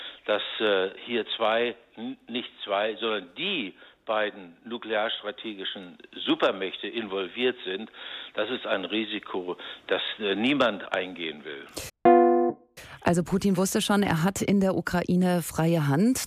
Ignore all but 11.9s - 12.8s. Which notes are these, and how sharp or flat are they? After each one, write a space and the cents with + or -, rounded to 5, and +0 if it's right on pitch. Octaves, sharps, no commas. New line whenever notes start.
B3 +0 F4 +0